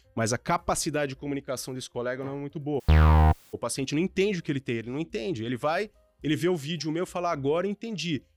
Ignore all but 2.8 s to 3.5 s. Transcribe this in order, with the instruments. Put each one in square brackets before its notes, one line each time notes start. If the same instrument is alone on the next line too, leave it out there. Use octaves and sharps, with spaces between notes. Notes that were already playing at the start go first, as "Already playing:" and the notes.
[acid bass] D#2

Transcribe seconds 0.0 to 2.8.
mas a capacidade de comunicação desse colega não é muito boa.